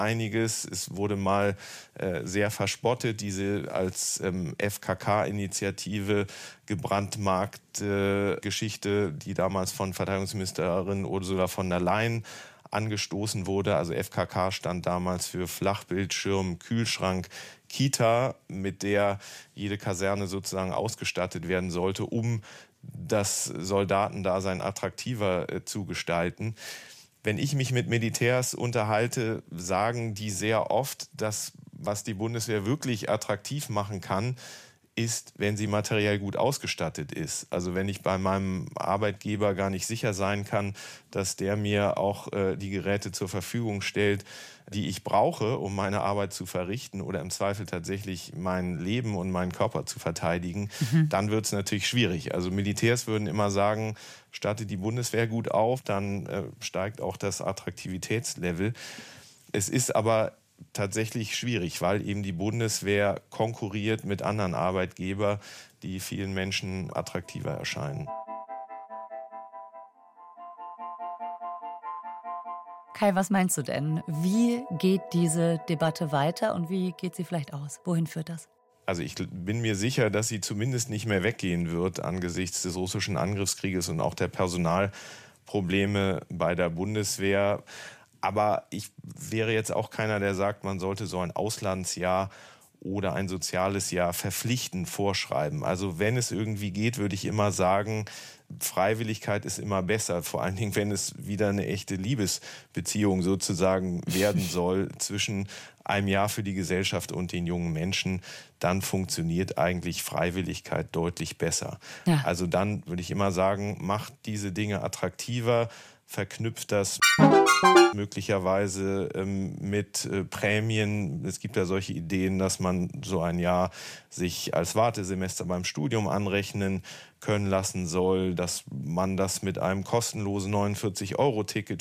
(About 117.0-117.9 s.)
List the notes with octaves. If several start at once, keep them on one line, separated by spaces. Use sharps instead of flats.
D6 F6 F#6 A#6 C7 D7
D#3 G#3 C4 C#4
E4 G4 B4
C#6 D#6 F6 C7
F#3 G5 C6
F4 D5 G5 G#5 F6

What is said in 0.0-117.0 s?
einiges. Es wurde mal äh, sehr verspottet, diese als ähm, FKK-Initiative gebrandmarkte äh, Geschichte, die damals von Verteidigungsministerin Ursula von der Leyen angestoßen wurde. Also FKK stand damals für Flachbildschirm, Kühlschrank, Kita, mit der jede Kaserne sozusagen ausgestattet werden sollte, um das Soldatendasein attraktiver äh, zu gestalten wenn ich mich mit Militärs unterhalte, sagen die sehr oft, dass was die Bundeswehr wirklich attraktiv machen kann, ist, wenn sie materiell gut ausgestattet ist. Also wenn ich bei meinem Arbeitgeber gar nicht sicher sein kann, dass der mir auch äh, die Geräte zur Verfügung stellt, die ich brauche, um meine Arbeit zu verrichten oder im Zweifel tatsächlich mein Leben und meinen Körper zu verteidigen, mhm. dann wird es natürlich schwierig. Also Militärs würden immer sagen, startet die Bundeswehr gut auf, dann äh, steigt auch das Attraktivitätslevel. Es ist aber tatsächlich schwierig, weil eben die Bundeswehr konkurriert mit anderen Arbeitgebern, die vielen Menschen attraktiver erscheinen. Kai, was meinst du denn? Wie geht diese Debatte weiter und wie geht sie vielleicht aus? Wohin führt das? Also ich bin mir sicher, dass sie zumindest nicht mehr weggehen wird angesichts des russischen Angriffskrieges und auch der Personalprobleme bei der Bundeswehr. Aber ich wäre jetzt auch keiner, der sagt, man sollte so ein Auslandsjahr oder ein soziales Jahr verpflichtend vorschreiben. Also wenn es irgendwie geht, würde ich immer sagen, Freiwilligkeit ist immer besser, vor allen Dingen, wenn es wieder eine echte Liebesbeziehung sozusagen werden soll zwischen einem Jahr für die Gesellschaft und den jungen Menschen, dann funktioniert eigentlich Freiwilligkeit deutlich besser. Ja. Also dann würde ich immer sagen, macht diese Dinge attraktiver, verknüpft das